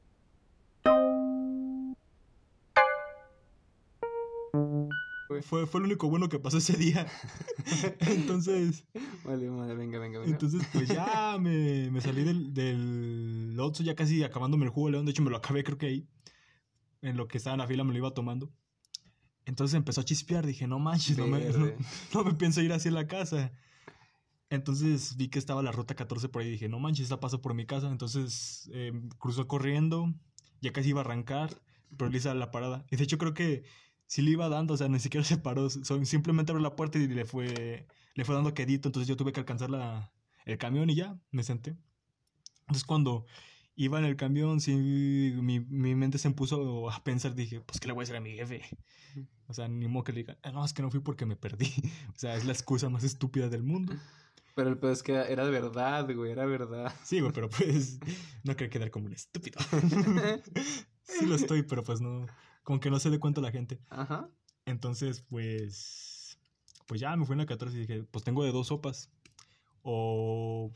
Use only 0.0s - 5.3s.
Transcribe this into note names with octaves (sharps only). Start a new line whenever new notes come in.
C4 D#5
C5 D5 G#5 D6 F#6 C7
A#4
D3
F#6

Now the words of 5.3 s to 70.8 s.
güey. Fue, fue lo único bueno que pasó ese día. entonces, Vale, madre, venga, venga, venga. entonces pues ya me, me salí del, del ya casi acabándome el jugo de león. De hecho, me lo acabé, creo que ahí. En lo que estaba en la fila me lo iba tomando. Entonces empezó a chispear. Dije, no manches, no me, no, me pienso ir así a la casa. Entonces vi que estaba la ruta 14 por ahí. Dije, no manches, esta pasó por mi casa. Entonces eh, cruzó corriendo. Ya casi iba a arrancar. Pero le hice la parada. Y de hecho creo que sí le iba dando. O sea, ni siquiera se paró. Simplemente abrió la puerta y le fue, le fue dando quedito. Entonces yo tuve que alcanzar la, el camión y ya me senté. Entonces cuando iba en el camión, sí, mi, mi mente se puso a pensar. Dije, pues, ¿qué le voy a decir a mi jefe? O sea, ni modo que le diga, "Ah, no, es que no fui porque me perdí. O sea, es la excusa más estúpida del mundo. Pero el pedo es que era, era verdad, güey, era verdad. Sí, güey, pero pues no quiero quedar como un estúpido. sí lo estoy, pero pues no, como que no se dé cuenta la gente. Ajá. Entonces, pues, pues ya me fui en la 14 y dije, pues tengo de dos sopas. O